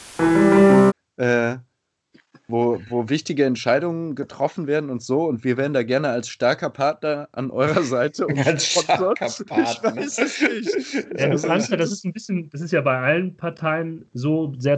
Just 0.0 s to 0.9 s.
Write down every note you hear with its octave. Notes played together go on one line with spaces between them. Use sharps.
E3
G3
G3
C3